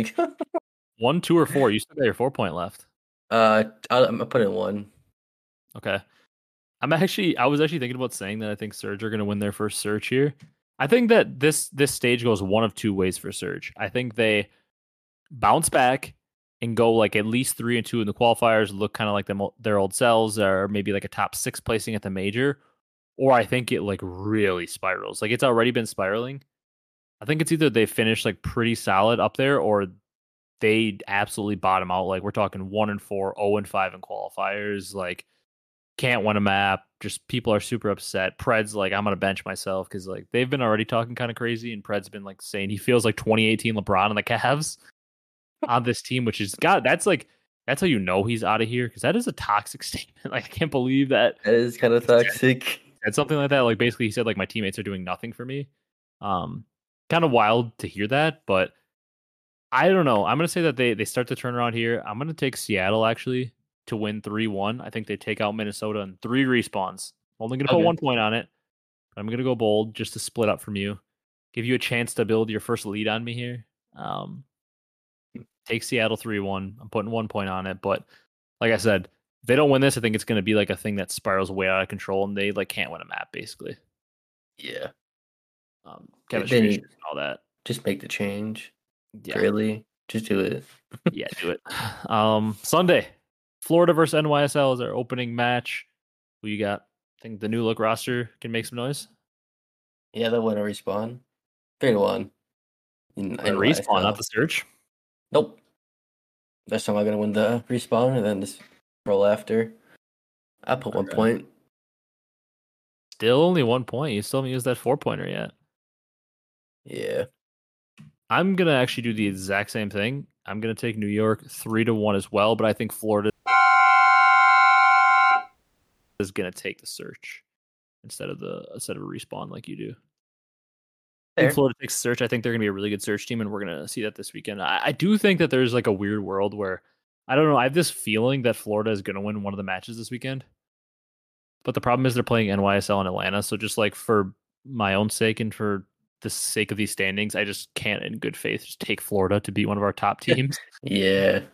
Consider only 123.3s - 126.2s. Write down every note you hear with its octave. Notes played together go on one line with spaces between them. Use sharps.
F#5 G5 C6 E6 F6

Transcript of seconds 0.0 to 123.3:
go. One, two, or four. You still got your four point left. Uh, I'll, I'm gonna put in one. Okay. I'm actually I was actually thinking about saying that I think Surge are going to win their first search here. I think that this this stage goes one of two ways for Surge. I think they bounce back and go like at least 3 and 2 in the qualifiers, look kind of like them their old selves or maybe like a top 6 placing at the major, or I think it like really spirals. Like it's already been spiraling. I think it's either they finish like pretty solid up there or they absolutely bottom out. Like we're talking 1 and 4, 0 and 5 in qualifiers, like can't win a map. Just people are super upset. Pred's like, I'm gonna bench myself because like they've been already talking kind of crazy, and Pred's been like saying he feels like 2018 LeBron and the Cavs on this team, which is God. That's like that's how you know he's out of here because that is a toxic statement. Like I can't believe that That is kind of toxic. And something like that. Like basically, he said like my teammates are doing nothing for me. Um, kind of wild to hear that, but I don't know. I'm gonna say that they they start to turn around here. I'm gonna take Seattle actually to win three one. I think they take out Minnesota in three respawns. Only gonna put one point on it. But I'm gonna go bold just to split up from you, give you a chance to build your first lead on me here. Um, take Seattle three one. I'm putting one point on it, but like I said, if they don't win this, I think it's gonna be like a thing that spirals way out of control, and they like can't win a map basically Yeah, um, They- chemistry they issues need- and all that. just make the change. Yeah, Really, just do it. yeah, do it. Um, Sunday, Florida versus NYSL is our opening match. Who you got? I think the new look roster can make some noise. Yeah, they'll win a respawn. Three to one. In- And in respawn, YSL. not the search. Nope. That's time I'm gonna win the respawn and then just roll after. I put one Okay. point. Still only one point. You still haven't used that four pointer yet. Yeah. I'm gonna actually do the exact same thing. I'm gonna take New York three to one as well, but I think Florida